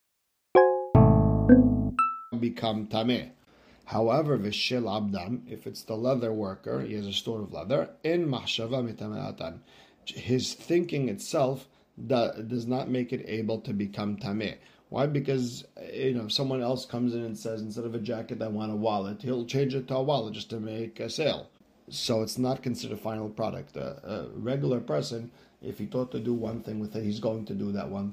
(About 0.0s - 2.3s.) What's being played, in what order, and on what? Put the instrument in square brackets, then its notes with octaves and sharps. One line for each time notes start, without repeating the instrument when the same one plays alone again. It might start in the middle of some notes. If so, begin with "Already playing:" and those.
[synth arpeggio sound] F#4 C5 G#5
[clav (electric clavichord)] G#1 A3 [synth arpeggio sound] B2
[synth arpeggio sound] B3 C4
E6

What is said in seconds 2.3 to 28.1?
become tameh. However, vishil abdam, if it's the leather worker, he has a store of leather, in mahshava metame'atan. His thinking itself does not make it able to become tameh. Why? Because you know someone else comes in and says instead of a jacket, I want a wallet. He'll change it to a wallet just to make a sale. So it's not considered final product. A, a, regular person, if he thought to do one thing with it, he's going to do that one